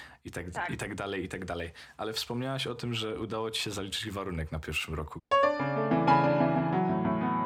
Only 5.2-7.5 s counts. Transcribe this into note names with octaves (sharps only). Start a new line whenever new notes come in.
C#5
D4 D5
C#3
A3
E3
C#3 G#5 B5
D4
E3
E3
F#3
A2
A2
B3